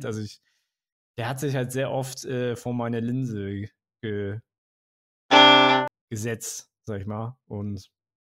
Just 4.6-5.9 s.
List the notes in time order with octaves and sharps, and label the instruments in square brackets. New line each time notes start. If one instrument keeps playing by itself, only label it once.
[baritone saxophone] C3 [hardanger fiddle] D4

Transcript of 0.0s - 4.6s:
Also ich, der hat sich halt sehr oft äh, vor meine Linse ge,